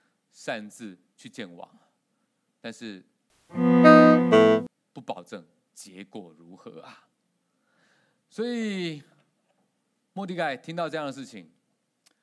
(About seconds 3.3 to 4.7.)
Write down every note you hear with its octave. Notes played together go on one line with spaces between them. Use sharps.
F3 B3
D#4
A2